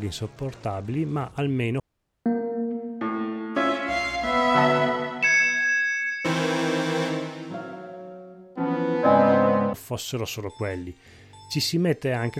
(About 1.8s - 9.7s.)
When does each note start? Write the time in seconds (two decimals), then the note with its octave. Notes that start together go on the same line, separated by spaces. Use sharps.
2.26 A#3
3.01 A2
3.56 C#4 F4 E5
3.88 B1 F5
4.24 G#1 B3 E5
4.54 D3 F#3 F#5 A5
5.23 G#6 C#7 E7
6.25 D#3 E3 C4
7.50 F#3 C#5 F5
8.57 E3 F3 B3 C#4
9.03 G#2 C#3 C4 D5 D#5 G#5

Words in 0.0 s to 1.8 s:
insopportabili, ma almeno